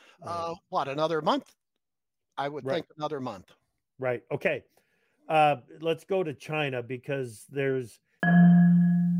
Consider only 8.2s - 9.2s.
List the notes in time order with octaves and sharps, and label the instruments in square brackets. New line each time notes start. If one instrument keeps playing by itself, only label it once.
[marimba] F3